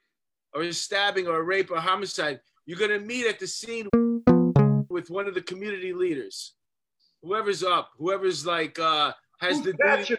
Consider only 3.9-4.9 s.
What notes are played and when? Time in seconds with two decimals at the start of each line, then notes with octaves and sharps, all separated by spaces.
3.93 A#3
4.27 F3 B3
4.56 C#3 G#3